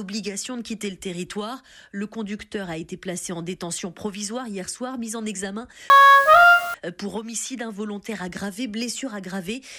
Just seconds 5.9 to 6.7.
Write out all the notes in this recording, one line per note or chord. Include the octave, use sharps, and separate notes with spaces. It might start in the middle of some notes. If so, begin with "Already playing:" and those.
Already playing: C#5
D#5
F5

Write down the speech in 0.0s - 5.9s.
obligation de quitter le territoire. Le conducteur a été placé en détention provisoire hier soir, mis en examen